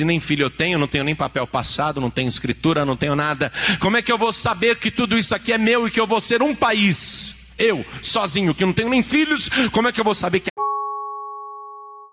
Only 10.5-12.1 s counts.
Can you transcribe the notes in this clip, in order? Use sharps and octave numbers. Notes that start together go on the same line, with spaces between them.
G#4 G#5 C#6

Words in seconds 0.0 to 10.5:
nem filho eu tenho, não tenho nem papel passado, não tenho escritura, não tenho nada. Como é que eu vou saber que tudo isso aqui é meu e que eu vou ser um país? Eu, sozinho, que não tenho nem filhos, como é que eu vou saber que